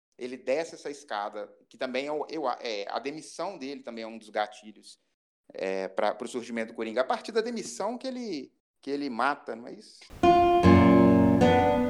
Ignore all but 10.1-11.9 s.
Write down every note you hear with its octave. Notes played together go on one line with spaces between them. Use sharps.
F4
F#2 A#2
B3 D4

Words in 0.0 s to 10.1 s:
ele desce essa escada, que também é, eu, é a demissão dele também é um dos gatilhos é, para o surgimento do Coringa. A partir da demissão que ele que ele mata, não é isso?